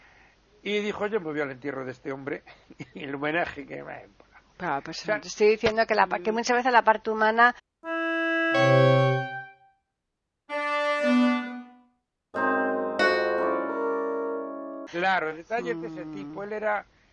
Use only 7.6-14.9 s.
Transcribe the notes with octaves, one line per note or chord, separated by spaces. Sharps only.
E4
C3 C#5 G5
D4 D5
B3
F#2 G#3 C4 D#4
F2 F#4
C#4 E4 D5
A#4